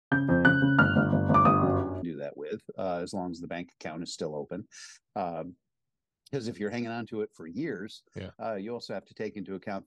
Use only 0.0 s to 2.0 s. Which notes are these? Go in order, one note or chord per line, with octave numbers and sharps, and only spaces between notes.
C#3 G6
F2
C#3 F#6
C#3
G1 F6
G1
G1
G1
D6
G1 D#6
F#2